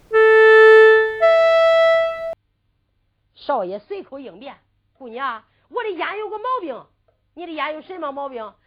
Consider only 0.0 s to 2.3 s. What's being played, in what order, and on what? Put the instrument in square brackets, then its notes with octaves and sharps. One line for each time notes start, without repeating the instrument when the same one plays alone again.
[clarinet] A4
E5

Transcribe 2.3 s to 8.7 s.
少爷随口应变，姑娘，我的眼有个毛病，你的眼有什么毛病？